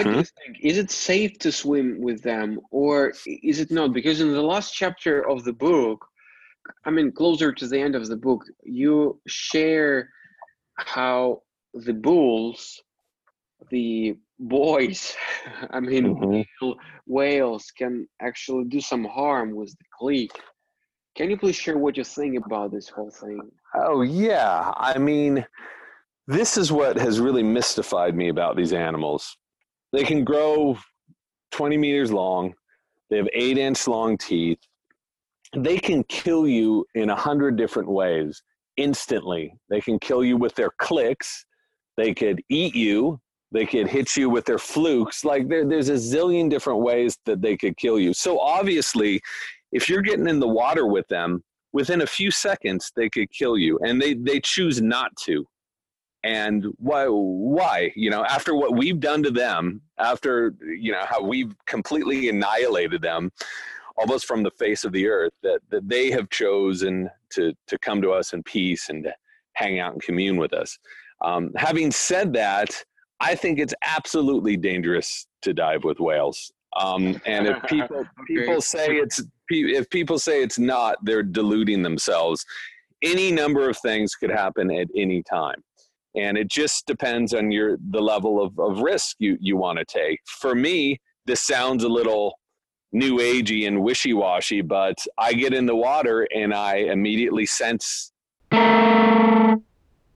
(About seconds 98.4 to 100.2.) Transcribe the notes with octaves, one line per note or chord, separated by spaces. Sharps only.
A3 A#4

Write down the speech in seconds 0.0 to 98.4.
What do you mm-hmm. think? Is it safe to swim with them or is it not? Because in the last chapter of the book, I mean, closer to the end of the book, you share how the bulls, the boys, I mean, Mhm. whales can actually do some harm with the clique. Can you please share what you're think about this whole thing? Oh, yeah. I mean, this is what has really mystified me about these animals. They can grow 20 meters long, they have eight inch long teeth. They can kill you in a hundred different ways instantly. They can kill you with their clicks, they could eat you, they could hit you with their flukes. Like there, there's a zillion different ways that they could kill you. So obviously, if you're getting in the water with them, within a few seconds they could kill you, and they they choose not to. And why? Why? You know, after what we've done to them, after you know how we've completely annihilated them, almost from the face of the earth, that that they have chosen to to come to us in peace and to hang out and commune with us. Um, having said that, I think it's absolutely dangerous to dive with whales. Um, and if people people say it's if people say it's not, they're deluding themselves. Any number of things could happen at any time, and it just depends on your the level of, of risk you you want to take. For me, this sounds a little new agey and wishy washy, but I get in the water and I immediately sense